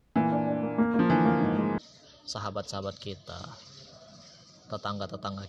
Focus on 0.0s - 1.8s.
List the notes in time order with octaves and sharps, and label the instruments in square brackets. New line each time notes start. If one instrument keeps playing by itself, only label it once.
[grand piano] A#2 [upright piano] E3
[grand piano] D4
D4
A#3
A#3
[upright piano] F3 [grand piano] A#3
[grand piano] D3 [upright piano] E3
[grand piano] A#3
G#2
G#3